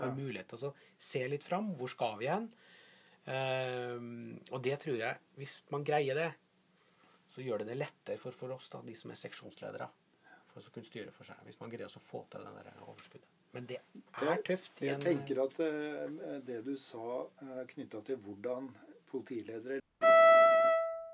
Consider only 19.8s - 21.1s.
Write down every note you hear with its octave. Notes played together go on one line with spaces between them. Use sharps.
E5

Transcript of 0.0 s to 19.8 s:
Har ja. mulighet til å se litt fram. Hvor skal vi hen? Um, og det tror jeg, hvis man greier det, så gjør det det lettere for, for oss, da, de som er seksjonsledere, for å kunne styre for seg. Hvis man greier å få til det overskuddet. Men det er tøft. Jeg, jeg tenker at uh, det du sa eh, knytta til hvordan politiledere